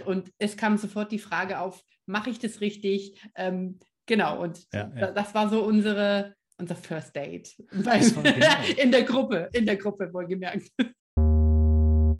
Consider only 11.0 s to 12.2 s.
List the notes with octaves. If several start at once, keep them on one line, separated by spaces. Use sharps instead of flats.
D#2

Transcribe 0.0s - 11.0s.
Und es kam sofort die Frage auf, mache ich das richtig? Ähm, genau, und ja, ja. das war so unsere, unser First Date. Genau. in der Gruppe, in der Gruppe wohlgemerkt.